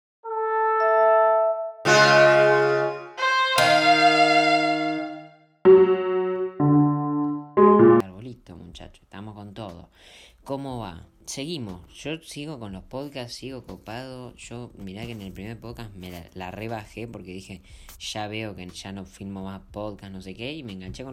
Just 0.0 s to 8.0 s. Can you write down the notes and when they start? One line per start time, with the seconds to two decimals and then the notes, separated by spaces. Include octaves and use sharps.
0.25 A4
0.80 E5
1.85 C#3 G#3 F4
3.19 C5
3.58 D#3 F5
5.65 F#3
6.60 D3
7.57 G#3
7.79 A#2